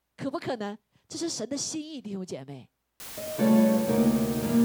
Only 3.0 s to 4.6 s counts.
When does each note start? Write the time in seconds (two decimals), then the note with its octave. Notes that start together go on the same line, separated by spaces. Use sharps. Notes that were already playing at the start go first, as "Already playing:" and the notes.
3.17 D#5
3.38 C#3 G3 A3 F4 B4 C#5
3.86 D2 C3 A#3 D#4 A#4
4.42 C3 E3 F#3 G3 A#3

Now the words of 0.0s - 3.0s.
可不可能？这是神的心意，弟兄姐妹，